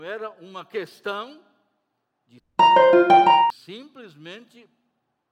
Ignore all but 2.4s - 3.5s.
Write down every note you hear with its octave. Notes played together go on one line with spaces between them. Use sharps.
A#5
C5
F4
G5
A#5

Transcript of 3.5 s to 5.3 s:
simplesmente